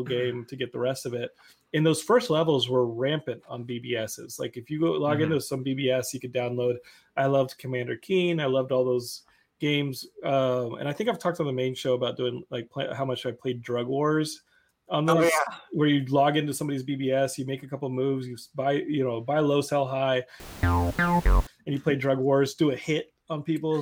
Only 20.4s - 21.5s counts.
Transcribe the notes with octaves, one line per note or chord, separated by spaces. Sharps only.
F2
F3
F#1